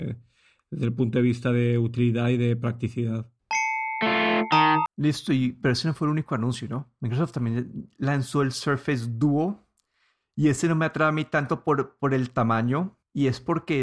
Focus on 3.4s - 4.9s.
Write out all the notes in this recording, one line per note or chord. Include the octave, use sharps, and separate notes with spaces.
A5 C7 C#7
A3 F4
D#3 A5 A#5 D#6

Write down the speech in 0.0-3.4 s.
Eh desde el punto de vista de utilidad y de practicidad.